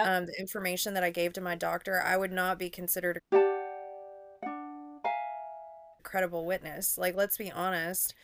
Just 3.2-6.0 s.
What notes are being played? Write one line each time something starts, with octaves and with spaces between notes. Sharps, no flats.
G4 D5 F#5 A5
D4 F#5
E5 F5 G#5 A#5